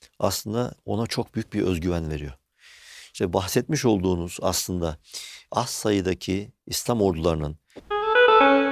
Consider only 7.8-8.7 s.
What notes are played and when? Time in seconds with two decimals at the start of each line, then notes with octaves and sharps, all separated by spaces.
7.90 G#4
8.02 A4
8.15 B4
8.28 A4
8.40 C#4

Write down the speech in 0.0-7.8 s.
aslında ona çok büyük bir özgüven veriyor. İşte bahsetmiş olduğunuz aslında az sayıdaki İslam ordularının